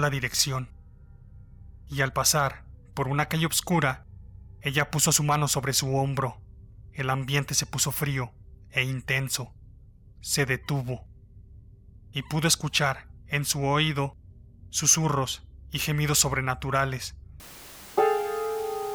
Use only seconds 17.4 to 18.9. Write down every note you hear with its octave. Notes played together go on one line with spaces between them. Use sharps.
G#4 A4 F5 G5